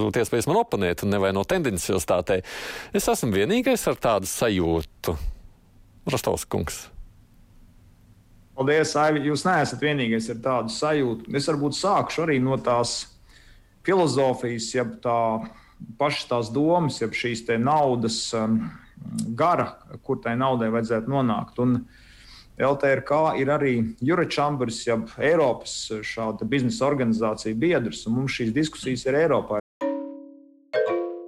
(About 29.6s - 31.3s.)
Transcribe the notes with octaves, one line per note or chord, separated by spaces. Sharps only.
C#4 D#4 C#5 B5
A4 B4 C5 D#5
F4 C5 F5 B5 C#6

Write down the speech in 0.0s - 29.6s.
būtu iespējas man oponēt un nevaino tendenciositātei. Es esmu vienīgais ar tādu sajūtu. Rastovs kungs. Paldies, Aivi. Jūs neesat vienīgais ar tādu sajūtu. Es varbūt sākšu arī no tās filozofijas, jeb tā pašas tās domas, jeb šīs naudas um, gara, kur tai naudai vajadzētu nonākt. Un, uh, LTRK ir arī Jurečambers, jeb Eiropas biznesa organizācija biedrs, un mums šīs diskusijas ir Eiropā